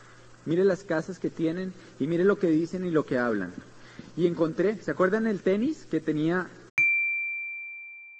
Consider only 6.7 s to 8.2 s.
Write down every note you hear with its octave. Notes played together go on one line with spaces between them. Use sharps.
D7